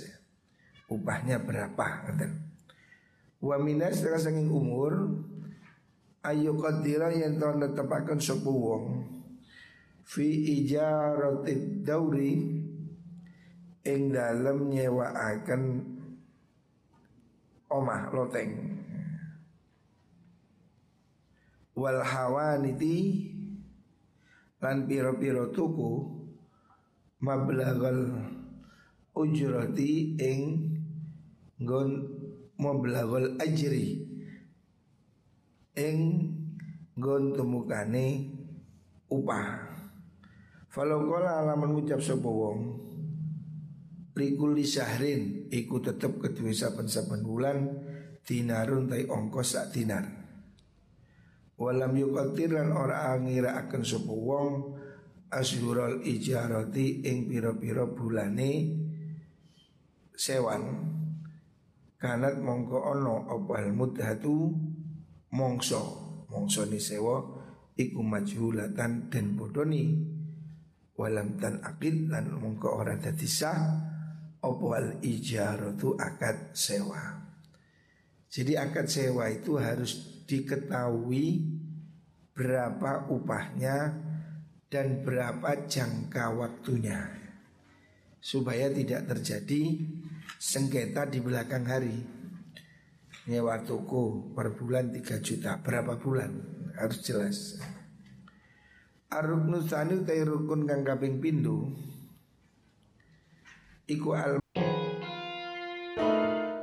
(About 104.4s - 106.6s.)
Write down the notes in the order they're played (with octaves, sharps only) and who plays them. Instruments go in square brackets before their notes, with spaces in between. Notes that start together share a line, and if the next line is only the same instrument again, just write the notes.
[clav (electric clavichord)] D#3 F3 F#3 [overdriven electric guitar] G#4 [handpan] B4
[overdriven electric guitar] F4
[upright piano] A3 D#4 B4 [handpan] A#4 E5